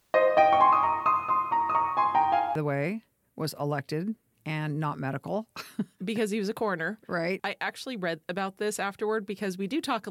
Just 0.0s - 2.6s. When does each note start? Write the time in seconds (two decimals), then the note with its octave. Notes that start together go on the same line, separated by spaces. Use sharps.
0.14 C5 D#5
0.37 D#5 G5
0.52 C#6
0.60 G#5 C6
0.72 D#6
0.83 A#5 C#6
1.06 C6 D#6
1.28 C6 D#6
1.51 A#5 C#6
1.69 D#6
1.75 A#5 C#6
1.97 G#5 C6
2.15 G5 A#5
2.32 F5 G#5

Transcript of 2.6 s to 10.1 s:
the way, was elected and not medical, Because he was a coroner. right? I actually read about this afterward because we do talk a